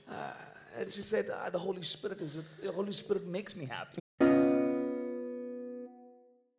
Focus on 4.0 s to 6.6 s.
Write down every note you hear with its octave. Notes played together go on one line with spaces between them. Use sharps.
B3 C#4 F4 D#5